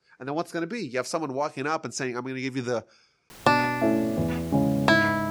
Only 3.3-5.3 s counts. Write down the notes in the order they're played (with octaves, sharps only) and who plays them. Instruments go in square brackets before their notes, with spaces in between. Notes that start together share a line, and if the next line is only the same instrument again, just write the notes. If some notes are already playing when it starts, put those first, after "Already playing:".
[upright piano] B2 [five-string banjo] D4
[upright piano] A3 C#4 E4
E2
C#3 G#3 C#4 E4
[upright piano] G#2 [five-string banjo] E4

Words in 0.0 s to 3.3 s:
And then what's going to be? You have someone walking up and saying, I'm going to give you the,